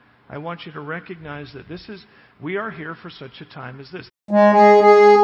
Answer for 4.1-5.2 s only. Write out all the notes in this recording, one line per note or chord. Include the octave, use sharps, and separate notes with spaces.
G#3
G#4
G#4